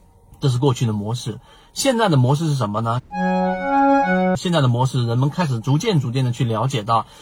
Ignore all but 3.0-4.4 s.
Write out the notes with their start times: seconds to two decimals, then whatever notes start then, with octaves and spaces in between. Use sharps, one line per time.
3.13 F#3 G#5
3.43 F#5
3.57 C#4
3.72 G#5
3.87 G#5
4.02 F#3 F#5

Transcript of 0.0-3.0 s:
这是过去的模式。现在的模式是什么呢？